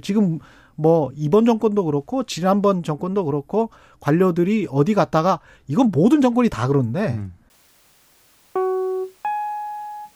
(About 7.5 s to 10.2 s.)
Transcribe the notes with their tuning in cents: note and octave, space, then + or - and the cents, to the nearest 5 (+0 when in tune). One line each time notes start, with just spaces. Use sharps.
F#4 +20
G#5 +15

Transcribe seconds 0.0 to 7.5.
지금 뭐 이번 정권도 그렇고 지난번 정권도 그렇고 관료들이 어디 갔다가 이건 모든 정권이 다 그런데 음.